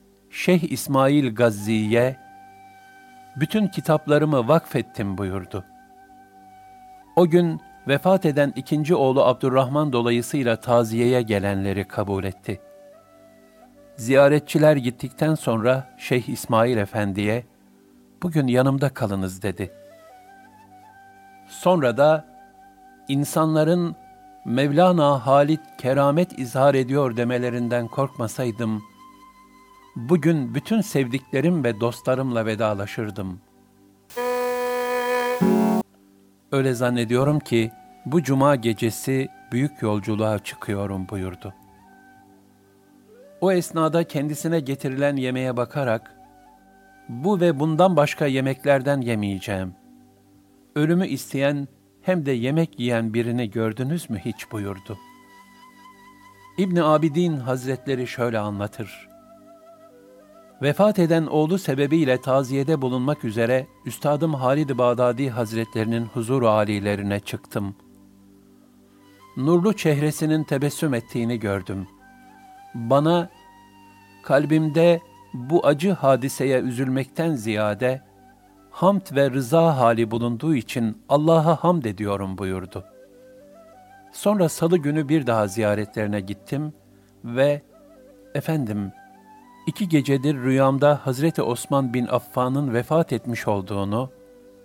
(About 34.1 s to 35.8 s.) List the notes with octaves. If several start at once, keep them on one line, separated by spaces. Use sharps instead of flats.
B3
C#3 F#3 A3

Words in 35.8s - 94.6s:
Öyle zannediyorum ki bu cuma gecesi büyük yolculuğa çıkıyorum buyurdu. O esnada kendisine getirilen yemeğe bakarak, bu ve bundan başka yemeklerden yemeyeceğim. Ölümü isteyen hem de yemek yiyen birini gördünüz mü hiç buyurdu. İbni Abidin Hazretleri şöyle anlatır. Vefat eden oğlu sebebiyle taziyede bulunmak üzere Üstadım Halid Bağdadi Hazretlerinin huzur alilerine çıktım. Nurlu çehresinin tebessüm ettiğini gördüm. Bana kalbimde bu acı hadiseye üzülmekten ziyade hamd ve rıza hali bulunduğu için Allah'a hamd ediyorum buyurdu. Sonra salı günü bir daha ziyaretlerine gittim ve efendim iki gecedir rüyamda Hazreti Osman bin Affan'ın vefat etmiş olduğunu